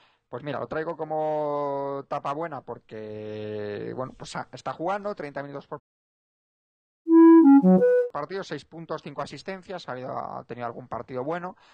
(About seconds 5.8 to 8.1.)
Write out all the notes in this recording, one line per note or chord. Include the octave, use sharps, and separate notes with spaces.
E4
C#4
F#3
B4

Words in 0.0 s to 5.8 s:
pues mira, lo traigo como tapa buena porque bueno, pues está jugando 30 minutos por